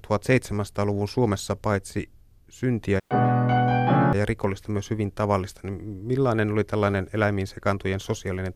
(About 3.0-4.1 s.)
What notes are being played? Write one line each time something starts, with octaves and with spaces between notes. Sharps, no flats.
B2 G#3 B3 D4 F#5
F#5
G5
C#3 F3 A3 D4 G#5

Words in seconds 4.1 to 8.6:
ja rikollista myös hyvin tavallista. Niin millainen oli tällainen eläimiin sekaantujen sosiaalinen